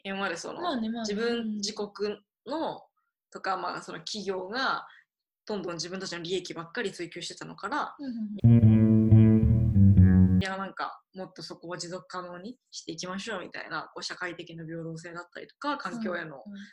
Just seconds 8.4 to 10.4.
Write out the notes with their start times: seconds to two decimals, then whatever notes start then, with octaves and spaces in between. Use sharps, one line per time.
8.44 A#2
8.63 A2
9.11 A2
9.43 D#1
9.75 G2
9.97 F#2